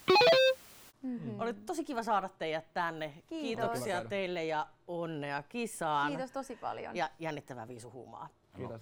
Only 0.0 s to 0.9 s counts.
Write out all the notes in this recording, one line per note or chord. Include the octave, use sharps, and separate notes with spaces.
F#4
G#5
B4
E5
C5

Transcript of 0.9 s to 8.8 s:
Mm-hmm. Oli tosi kiva saada teidät tänne. Kiitos. Kiitoksia teille ja onnea kisaan. Kiitos tosi paljon. Ja jännittävää viisuhuumaa. Kiitos.